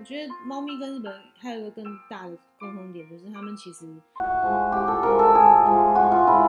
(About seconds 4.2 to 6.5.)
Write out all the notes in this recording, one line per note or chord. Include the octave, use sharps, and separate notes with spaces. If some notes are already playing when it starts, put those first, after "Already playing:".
Already playing: A2 F#4
F3 G#3
A2 G4
A4
F3 G#3 A#4
A4
A2 G#4
F3 G#3
A2 F#4
F4
F3 G#3 E4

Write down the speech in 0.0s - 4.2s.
我觉得猫咪跟日本还有一个更大的共同点，就是他们其实